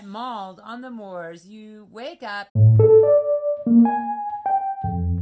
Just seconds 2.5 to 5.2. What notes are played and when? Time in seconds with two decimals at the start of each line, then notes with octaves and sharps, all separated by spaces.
2.55 A2
2.79 A4
3.03 D5
3.67 A#3
3.85 G#5
4.46 G5
4.84 F2